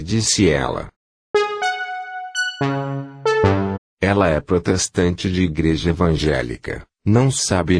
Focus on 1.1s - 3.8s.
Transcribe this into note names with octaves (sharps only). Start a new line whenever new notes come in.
G#4
F#5
F#6
C#3
A4
G2